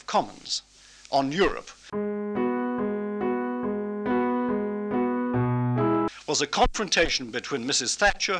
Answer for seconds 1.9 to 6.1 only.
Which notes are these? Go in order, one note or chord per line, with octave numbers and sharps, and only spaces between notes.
G#3
B3 F#4
G#3
B3 F#4
G#3
B3 F#4
G#3
B3 F#4
B2
G#3 E4 G#4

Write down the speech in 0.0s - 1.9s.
of Commons on Europe